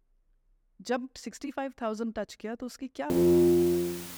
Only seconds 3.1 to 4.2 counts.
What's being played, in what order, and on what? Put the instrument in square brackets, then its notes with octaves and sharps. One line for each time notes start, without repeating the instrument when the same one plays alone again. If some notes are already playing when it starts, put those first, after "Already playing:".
Already playing: [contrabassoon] F2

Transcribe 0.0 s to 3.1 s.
जब 65,000 टच किया तो उसकी क्या